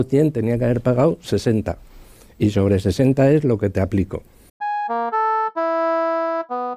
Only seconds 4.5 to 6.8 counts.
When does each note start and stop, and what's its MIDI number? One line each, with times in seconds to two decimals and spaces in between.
4.61 4.87 80
4.89 5.09 58
5.12 5.47 69
5.56 6.41 64
6.50 6.73 59